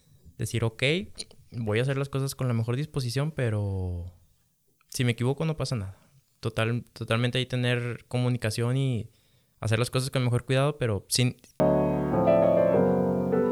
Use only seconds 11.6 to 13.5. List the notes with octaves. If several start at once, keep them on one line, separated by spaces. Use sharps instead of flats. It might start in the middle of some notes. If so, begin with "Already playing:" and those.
Already playing: D2 D3 F#3 B3 C#5 D#5
A2 F3 A3 C4
D5 E5
C#5 D#5
C5 D5
F#2 C#3 F#3 B3 A#4 C5
G3 B3 A4 B4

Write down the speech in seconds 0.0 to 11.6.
decir, ok, voy a hacer las cosas con la mejor disposición, pero si me equivoco no pasa nada. Total, totalmente ahí tener comunicación y hacer las cosas con mejor cuidado, pero sin